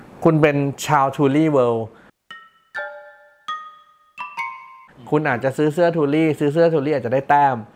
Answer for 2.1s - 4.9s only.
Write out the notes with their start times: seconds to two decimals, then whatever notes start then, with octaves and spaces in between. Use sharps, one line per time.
2.31 E6 A#6 F#7
2.75 D5 G#5 A5 F6 G6 A6
3.48 D#6 A#6
4.18 B5 D6 E7
4.37 A#5 C6 C7 C#7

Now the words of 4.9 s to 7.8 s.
คุณอาจจะซื้อเสื้อทูรี่ซื้อเสื้อทูรี่อาจจะได้แต้ม